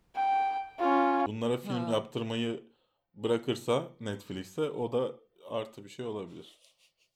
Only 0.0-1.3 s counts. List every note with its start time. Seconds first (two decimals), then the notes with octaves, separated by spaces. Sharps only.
0.16 G5
0.79 C#4 F4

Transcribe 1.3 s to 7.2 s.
Bunlara film Ha. yaptırmayı bırakırsa Netflix'e o da artı bir şey olabilir.